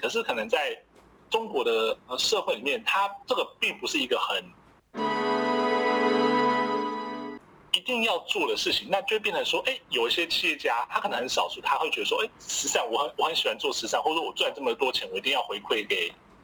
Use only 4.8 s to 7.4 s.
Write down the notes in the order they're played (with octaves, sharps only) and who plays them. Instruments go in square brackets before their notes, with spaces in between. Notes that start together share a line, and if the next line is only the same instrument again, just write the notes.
[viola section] D3 A3 B3 G#4 B5